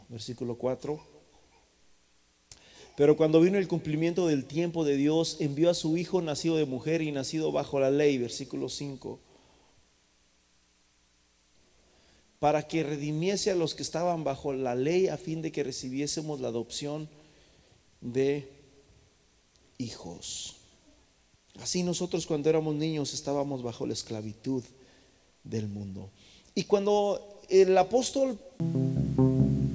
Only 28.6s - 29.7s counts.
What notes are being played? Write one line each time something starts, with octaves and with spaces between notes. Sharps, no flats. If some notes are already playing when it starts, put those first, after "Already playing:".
Already playing: C3 E3
C3
C#2
C3
C#2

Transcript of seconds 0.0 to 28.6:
Versículo 4. Pero cuando vino el cumplimiento del tiempo de Dios, envió a su Hijo nacido de mujer y nacido bajo la ley. Versículo 5. Para que redimiese a los que estaban bajo la ley a fin de que recibiésemos la adopción de hijos. Así nosotros cuando éramos niños estábamos bajo la esclavitud del mundo. Y cuando el apóstol